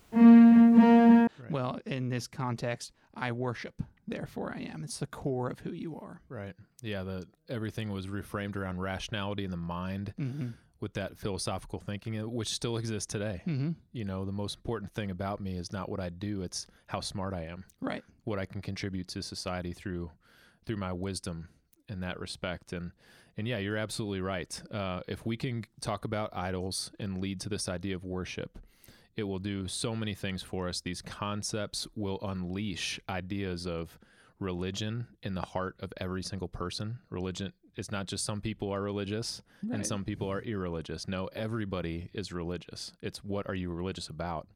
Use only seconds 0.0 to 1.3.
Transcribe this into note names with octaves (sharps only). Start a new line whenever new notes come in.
A#3
A#3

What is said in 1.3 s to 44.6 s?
Right. Well, in this context, I worship, therefore I am. It's the core of who you are. Right. Yeah. The everything was reframed around rationality in the mind Mm-hmm. with that philosophical thinking, uh, which still exists today. Mm-hmm. You know, the most important thing about me is not what I do; it's how smart I am, Right. what I can contribute to society through through my wisdom in that respect. And and yeah, you're absolutely right. Uh, if we can talk about idols and lead to this idea of worship, it will do so many things for us. These concepts will unleash ideas of religion in the heart of every single person. Religion is not just some people are religious Right. and some people are irreligious. No, everybody is religious. It's what are you religious about?